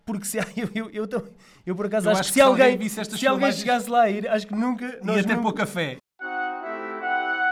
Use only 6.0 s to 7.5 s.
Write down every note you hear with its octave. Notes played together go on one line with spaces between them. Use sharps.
C4 D#4 F#4 F#5
A3 C4 E4 G4 E5
C4 E4 G4 F#5